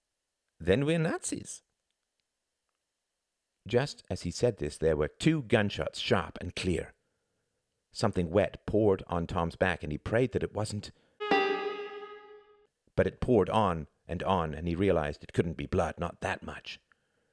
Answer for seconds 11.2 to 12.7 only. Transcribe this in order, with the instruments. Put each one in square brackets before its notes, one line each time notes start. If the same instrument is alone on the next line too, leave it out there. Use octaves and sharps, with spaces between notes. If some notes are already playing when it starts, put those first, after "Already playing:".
Already playing: [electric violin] G#4
[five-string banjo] G4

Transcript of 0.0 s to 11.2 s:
Then we're Nazis. Just as he said this, there were two gunshots, sharp and clear. Something wet poured on Tom's back, and he prayed that it wasn't,